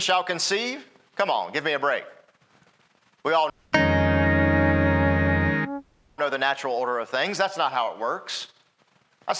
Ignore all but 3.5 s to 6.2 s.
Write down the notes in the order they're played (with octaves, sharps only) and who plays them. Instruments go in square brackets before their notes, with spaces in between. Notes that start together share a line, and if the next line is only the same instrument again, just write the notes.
[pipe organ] F2 [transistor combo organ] D#3 G#3 A#4 [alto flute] C#4 [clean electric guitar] D#4